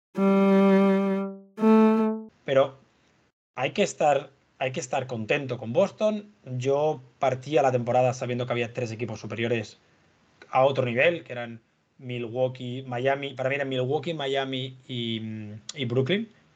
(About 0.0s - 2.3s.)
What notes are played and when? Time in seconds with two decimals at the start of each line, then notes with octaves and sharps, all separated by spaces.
0.18 G3
1.60 A3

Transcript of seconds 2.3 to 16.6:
Pero hay que estar hay que estar contento con Boston. Yo partía la temporada sabiendo que había tres equipos superiores a otro nivel, que eran Milwaukee, Miami, para mí era Milwaukee, Miami y, Brooklyn,